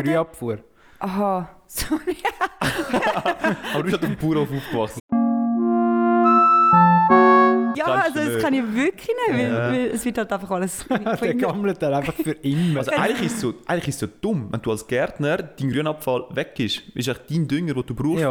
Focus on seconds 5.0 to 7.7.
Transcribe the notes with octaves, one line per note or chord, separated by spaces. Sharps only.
A#3 C#4
F4
E6
F3 A5
A#3 F#4 C#5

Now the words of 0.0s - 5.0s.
Grünabfuhr. Aha, sorry. Aber du bist halt auf dem Bauernhof aufgewachsen.